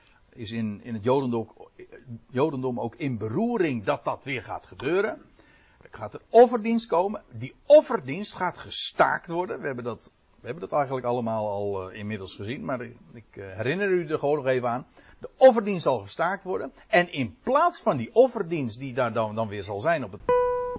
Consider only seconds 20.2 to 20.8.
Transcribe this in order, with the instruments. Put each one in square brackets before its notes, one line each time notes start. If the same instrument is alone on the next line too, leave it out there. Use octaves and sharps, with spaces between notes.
[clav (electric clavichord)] B4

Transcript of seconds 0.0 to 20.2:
is in, in het Jodendom, Jodendom ook in beroering dat dat weer gaat gebeuren. Er gaat een offerdienst komen. Die offerdienst gaat gestaakt worden. We hebben dat, we hebben dat eigenlijk allemaal al uh, inmiddels gezien. Maar ik, uh, herinner u er gewoon nog even aan. De offerdienst zal gestaakt worden. En in plaats van die offerdienst die daar dan, dan weer zal zijn op het